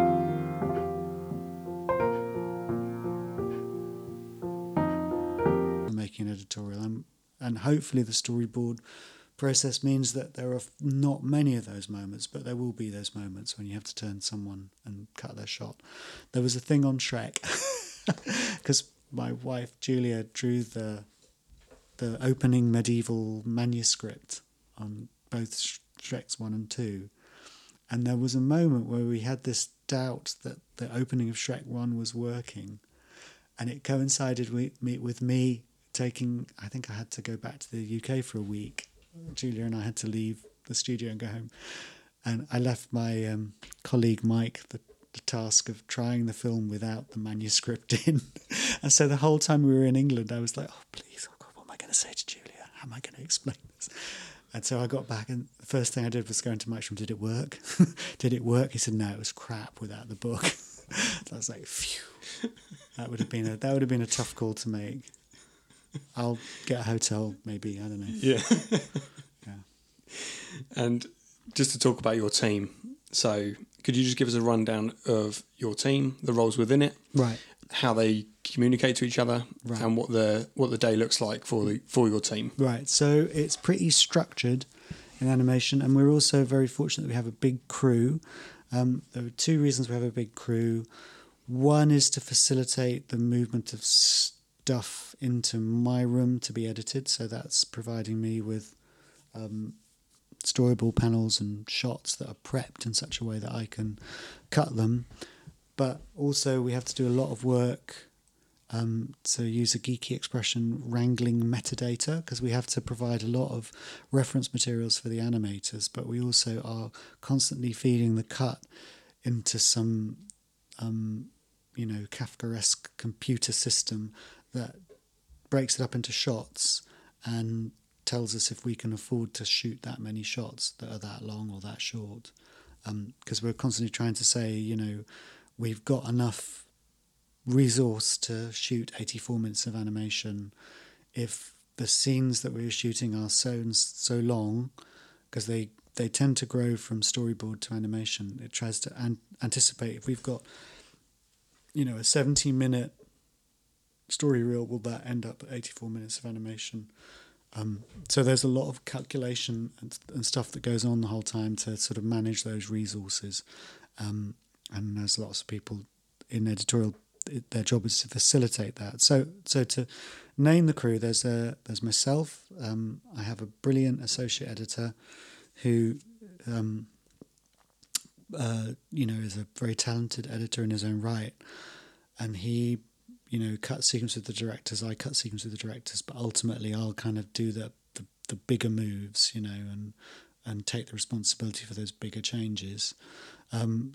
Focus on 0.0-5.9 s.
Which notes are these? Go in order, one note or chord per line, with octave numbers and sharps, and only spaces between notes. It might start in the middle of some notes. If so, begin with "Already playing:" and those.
Already playing: F2 D#3 F4 G4
D#3
F2 G4
F4
G4
F3
F2
F3
C5
A#2 A#4
F3
A#2
F3
A#2 G4
F3
A#2
F3
F2 D#4
F3
A#4
F2 G4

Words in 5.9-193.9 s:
we're making in editorial. And and hopefully the storyboard process means that there are not many of those moments but there will be those moments when you have to turn someone and cut their shot. There was a thing on Shrek because my wife Julia drew the the opening medieval manuscript on both Shreks 1 and 2. And there was a moment where we had this doubt that the opening of Shrek 1 was working. And it coincided with me, taking, I think I had to go back to the UK for a week. Julia and I had to leave the studio and go home. And I left my um, colleague Mike the, the task of trying the film without the manuscript in. and so the whole time we were in England, I was like, oh, please, going to say to Julia? How am I going to explain this? And so I got back, and the first thing I did was go into Mike's room. Did it work? did it work? He said, no, it was crap without the book. so I was like, phew. That would have been a that would have been a tough call to make. I'll get a hotel, maybe. I don't know. Yeah. Yeah. And just to talk about your team, so could you just give us a rundown of your team, the roles within it, Right. How they communicate to each other, Right. and what the what the day looks like for the for your team? Right. So it's pretty structured in animation, and we're also very fortunate that we have a big crew. Um, there are two reasons we have a big crew. One is to facilitate the movement of stuff into my room to be edited, so that's providing me with um, storyboard panels and shots that are prepped in such a way that I can cut them. But also, we have to do a lot of work um, to use a geeky expression, wrangling metadata because we have to provide a lot of reference materials for the animators, but we also are constantly feeding the cut into some, um, you know, Kafkaesque computer system that breaks it up into shots and tells us if we can afford to shoot that many shots that are that long or that short. Because um, we're constantly trying to say, you know, we've got enough resource to shoot 84 minutes of animation. If the scenes that we're shooting are so so long because they they tend to grow from storyboard to animation it tries to an- anticipate if we've got you know a 17 minute story reel will that end up at 84 minutes of animation? Um, so there's a lot of calculation and, and, stuff that goes on the whole time to sort of manage those resources. Um, and there's lots of people in editorial their job is to facilitate that. So, so to name the crew, there's a there's myself. Um, I have a brilliant associate editor who, um, uh, you know, is a very talented editor in his own right, and he, you know, cut sequence with the directors. I cut sequence with the directors, but ultimately, I'll kind of do the the, the bigger moves, you know, and and take the responsibility for those bigger changes. Um,